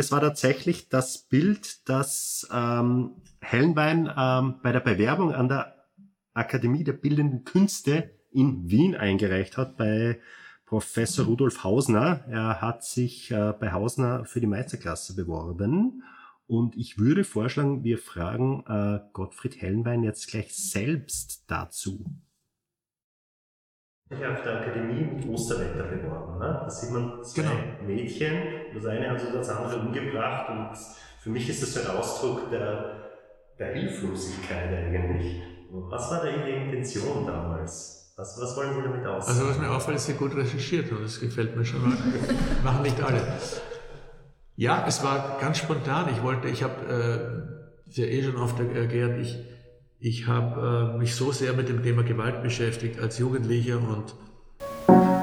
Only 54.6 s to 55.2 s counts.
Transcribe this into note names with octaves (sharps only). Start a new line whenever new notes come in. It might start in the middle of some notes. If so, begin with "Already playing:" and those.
Already playing: C#5
F#3 C#4 F#4